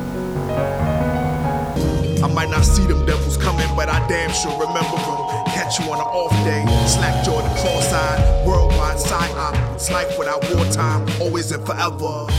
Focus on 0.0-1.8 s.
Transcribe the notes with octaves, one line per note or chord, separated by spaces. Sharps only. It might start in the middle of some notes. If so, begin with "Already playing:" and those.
Already playing: F#1 F#2 B3
F#3
F#1
D#5
C#3 C#5
D#2
D#5
B3
F#5
D#2
C#3 G#5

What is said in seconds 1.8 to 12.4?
I might not see them devils coming, but I damn sure remember them. Catch you on an off day, slack jaw the cross-eyed, worldwide side. It's life without wartime, always and forever.